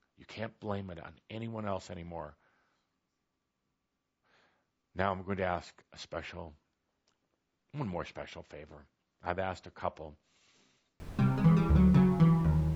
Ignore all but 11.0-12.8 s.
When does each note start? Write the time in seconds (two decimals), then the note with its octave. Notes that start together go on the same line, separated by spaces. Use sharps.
11.19 C3 G3
11.38 G#3
11.44 E3
11.57 G3
11.69 D2
11.75 F#3
11.94 C#3 F#3
12.20 E3
12.44 D#2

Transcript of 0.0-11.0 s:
You can't blame it on anyone else anymore. Now I'm going to ask a special, one more special favor. I've asked a couple.